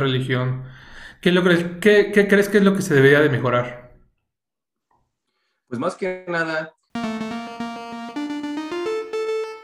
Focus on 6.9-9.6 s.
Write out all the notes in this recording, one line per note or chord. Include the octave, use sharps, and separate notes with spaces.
A#3
A3
A3
A#3
A#3
D4
D4
D4
D#4
F4
A4
A4
A4